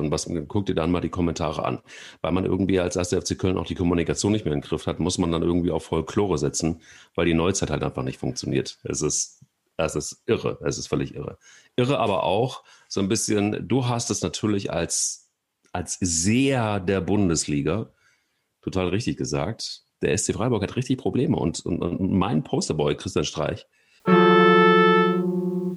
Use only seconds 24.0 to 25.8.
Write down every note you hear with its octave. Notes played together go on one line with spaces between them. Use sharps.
F3 F#3 A4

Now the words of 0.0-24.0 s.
Und was, guck dir dann mal die Kommentare an. Weil man irgendwie als erster FC Köln auch die Kommunikation nicht mehr im Griff hat, muss man dann irgendwie auf Folklore setzen, weil die Neuzeit halt einfach nicht funktioniert. Es ist es ist irre. Es ist völlig irre. Irre aber auch so ein bisschen, du hast es natürlich als, als sehr der Bundesliga total richtig gesagt. Der SC Freiburg hat richtig Probleme und, und, und mein Posterboy Christian Streich